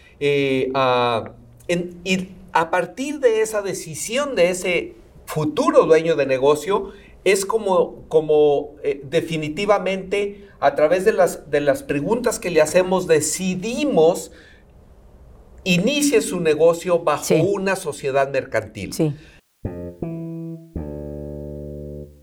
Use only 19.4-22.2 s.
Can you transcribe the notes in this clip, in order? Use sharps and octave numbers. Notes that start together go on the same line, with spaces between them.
F2
E3
D2